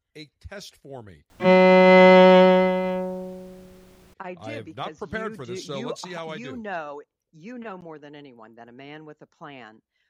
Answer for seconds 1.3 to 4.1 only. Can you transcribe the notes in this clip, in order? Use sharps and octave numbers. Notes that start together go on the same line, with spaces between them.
F#3